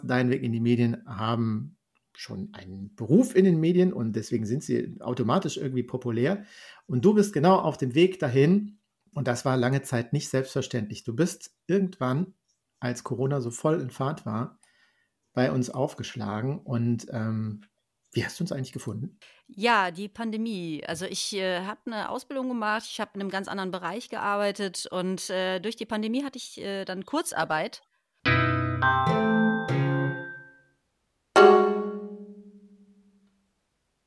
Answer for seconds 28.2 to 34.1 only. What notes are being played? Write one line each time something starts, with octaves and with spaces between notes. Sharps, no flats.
F#2 B2 C#4 D#4 E4 B4
C3 G6
E3 A3 C4
C#3 F3 C#4
G3 G#3 F#4